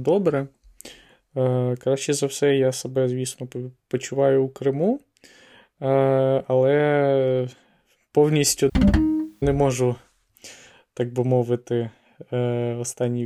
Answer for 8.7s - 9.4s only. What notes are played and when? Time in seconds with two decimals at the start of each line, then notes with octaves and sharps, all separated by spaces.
8.75 C4
8.81 G3
8.87 D4
8.94 D#4